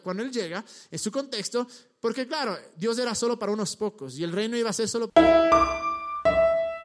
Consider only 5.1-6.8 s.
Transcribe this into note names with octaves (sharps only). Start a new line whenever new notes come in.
E4
D6
E5